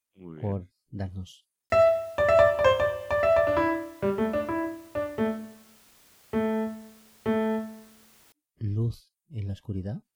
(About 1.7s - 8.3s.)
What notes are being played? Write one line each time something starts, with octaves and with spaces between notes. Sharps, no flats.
E5
D5
E5
D5
D5
C5
D5
D5
E5
D5
D4
E4
G3
A3
D4
E4
D4
A3
A3
A3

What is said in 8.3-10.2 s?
luz en la oscuridad.